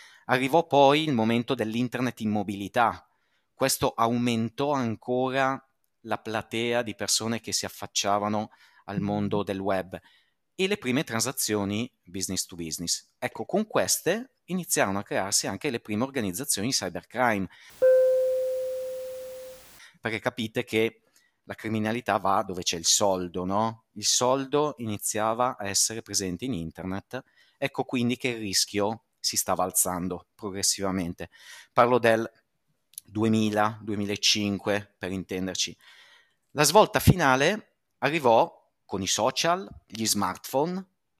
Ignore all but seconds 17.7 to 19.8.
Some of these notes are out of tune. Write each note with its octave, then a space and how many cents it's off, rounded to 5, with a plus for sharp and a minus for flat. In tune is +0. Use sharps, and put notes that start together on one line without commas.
C5 -25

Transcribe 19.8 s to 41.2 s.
perché capite che la criminalità va dove c'è il soldo, no? Il soldo iniziava a essere presente in internet Ecco quindi che il rischio si stava alzando progressivamente. Parlo del 2000-2005 per intenderci. La svolta finale arrivò con i social, gli smartphone,